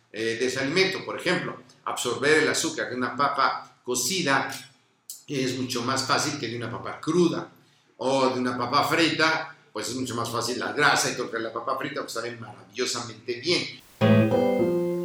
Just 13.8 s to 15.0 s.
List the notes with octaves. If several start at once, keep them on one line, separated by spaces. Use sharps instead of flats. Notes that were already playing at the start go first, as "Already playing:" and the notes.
A2 E3 G#3
G3 B3 G4 C5
F3